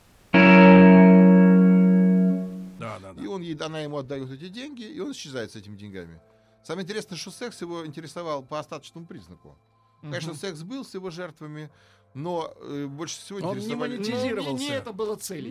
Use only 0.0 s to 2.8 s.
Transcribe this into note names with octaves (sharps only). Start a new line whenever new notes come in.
F#3 C#4 E4 A#4